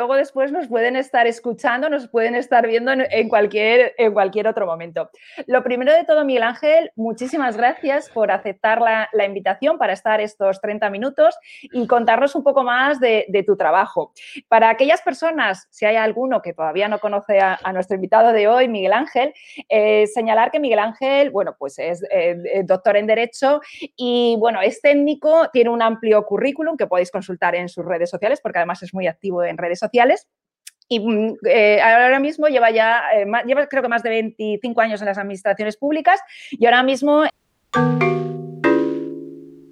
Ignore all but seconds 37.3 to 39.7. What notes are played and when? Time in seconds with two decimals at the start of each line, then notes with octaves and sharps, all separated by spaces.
37.74 D#3 B3 B4 D6
38.01 F#4 G4 F5
38.64 C#4 E4 F4 G#4 B4 D5